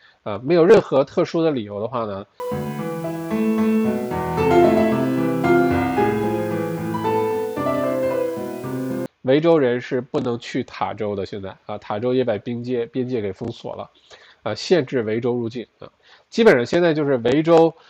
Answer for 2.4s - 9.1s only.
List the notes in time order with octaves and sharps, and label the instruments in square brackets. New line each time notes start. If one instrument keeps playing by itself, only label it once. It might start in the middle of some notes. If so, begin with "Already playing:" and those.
Already playing: [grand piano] B4 B5
D2
E3
E4
A3
A3
B2
E2
C3 A4 A5
F4 F5
A3 E4 E5
E4 E5
C3
E3
C3 F4 F5
C2
A2 G#4 G#5
F3
E3
A2
B5
B3 A4 A5
B3
C3 D4 D5
E5
D5
E4 C5
C5
E4 B4
B2
C3
F3